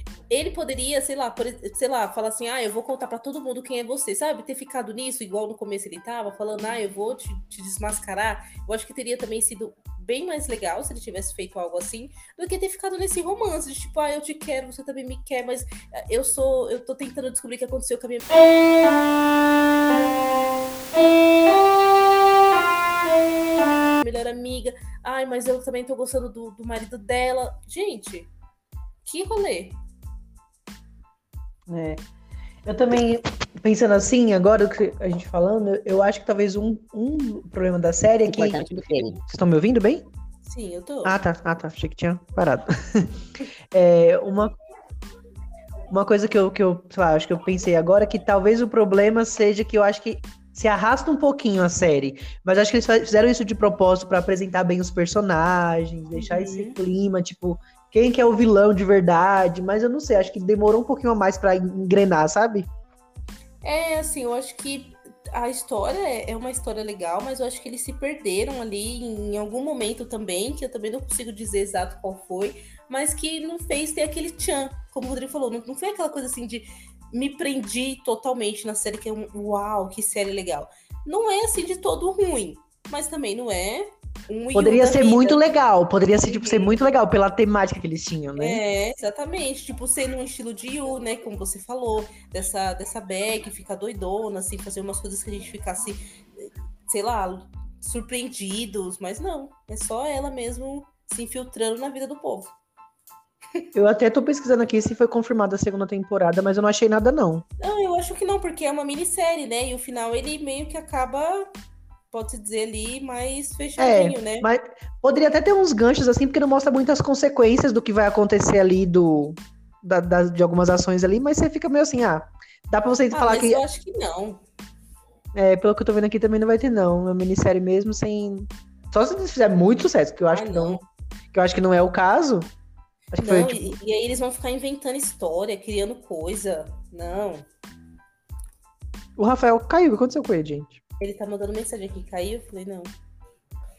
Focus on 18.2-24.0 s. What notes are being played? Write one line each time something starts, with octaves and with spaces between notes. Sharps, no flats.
E4
D4
C4
E4
G4
F4
E4
D4